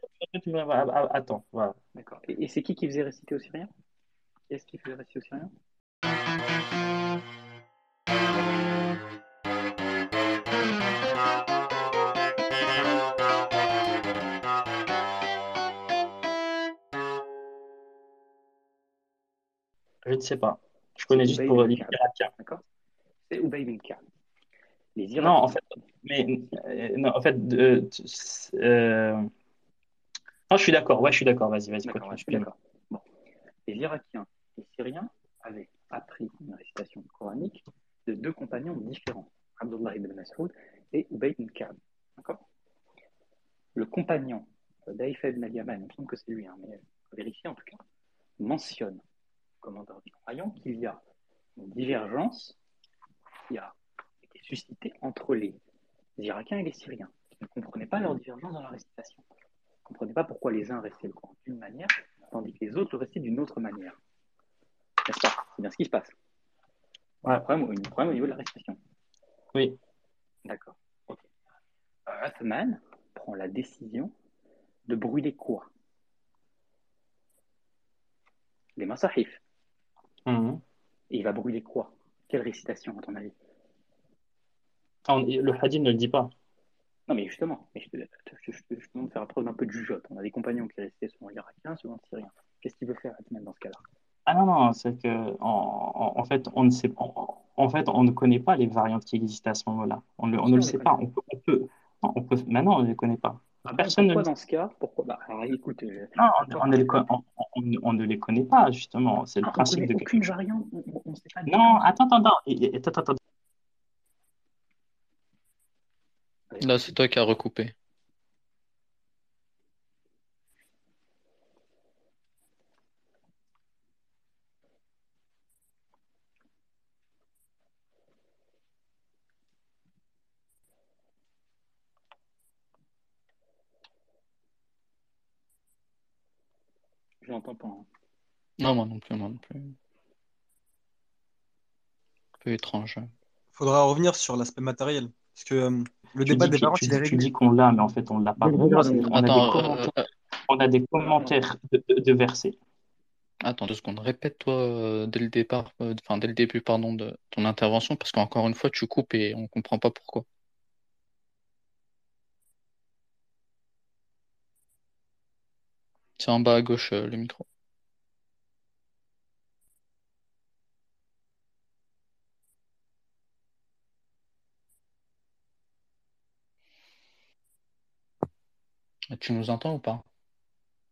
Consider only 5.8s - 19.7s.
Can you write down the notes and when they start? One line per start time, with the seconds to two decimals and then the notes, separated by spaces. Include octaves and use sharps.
6.04 A#2 E3
6.27 E3
6.38 A#2
6.49 E3
6.72 F3
8.08 A2 F3
8.33 G2
8.43 G#2
9.44 G2
9.78 F#2
10.12 G#2
10.46 A2
10.53 A#3
10.62 A3
10.72 G#3
10.80 A#2 G3
11.03 C4
11.08 C3
11.15 B2
11.26 D#4
11.48 C#3 F4
11.71 C3 B4
11.94 B2 A#4
12.16 C3 F4
12.39 E4
12.51 C3
12.62 D#4
12.67 C3
12.76 C#3
12.84 C3 D4
13.18 B2
13.30 E4
13.52 A#2 F4
13.69 A2
13.86 G#2
14.03 G2
14.15 G2
14.20 F#2
14.43 B2
14.66 A2
14.88 G2 F#4
15.23 G4
15.56 F#4
15.90 F4
16.24 E4
16.93 C#3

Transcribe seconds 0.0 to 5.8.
tu ah, ah, attends, voilà. D'accord. Et, c'est qui qui faisait réciter aux Syriens Est-ce qui faisait réciter aux Syriens